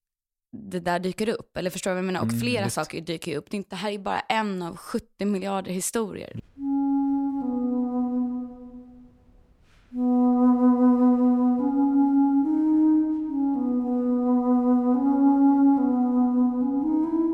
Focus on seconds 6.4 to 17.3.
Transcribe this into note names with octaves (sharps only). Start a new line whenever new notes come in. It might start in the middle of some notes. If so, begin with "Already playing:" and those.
C#4
C#4
B3
B3
C#4
D#4
C#4
B3
B3
C#4
B3
C#4
D#4
E4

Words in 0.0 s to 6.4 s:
det där dyker upp. Eller förstår du vad jag menar? Och Mm, flera visst. saker dyker upp. Det, är inte, det här är bara en av 70 miljarder historier Mm.